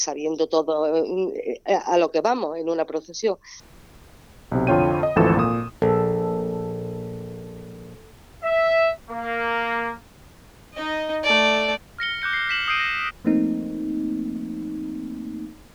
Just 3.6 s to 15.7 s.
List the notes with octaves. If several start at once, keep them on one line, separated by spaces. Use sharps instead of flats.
B1 C3
F2 D3 F4 C#5 G5 D#7
D#5
G#1 D2 E3 F3 A4 E7
A#2 D#6
A#1 A4
E5
A#3
D#4 D#5
A3 D5
F6 A#6 C#7 G7
D6 F#6 G6 C#7
C7 G7
B6 E7 F#7
D#6 E6 G6 C7 D7 D#7
A#6
F3 A3 A#3 C4 D#4